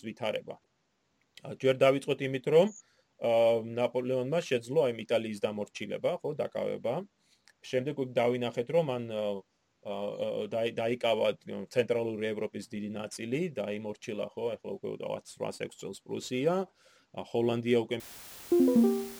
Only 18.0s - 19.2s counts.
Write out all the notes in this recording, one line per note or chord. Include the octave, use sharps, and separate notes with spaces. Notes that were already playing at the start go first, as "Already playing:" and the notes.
F4
C4
B4
A#3
G4